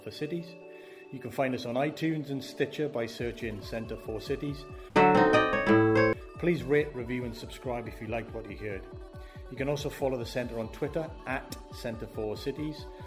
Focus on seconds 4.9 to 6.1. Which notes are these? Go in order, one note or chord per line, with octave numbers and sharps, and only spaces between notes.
D3 F#3 F#4 E5
C4 D#4
D5 D#5 G5
C#5
A2 E4
C5 C#5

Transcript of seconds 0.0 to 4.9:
for Cities. You can find us on iTunes and Stitcher by searching Centre for Cities.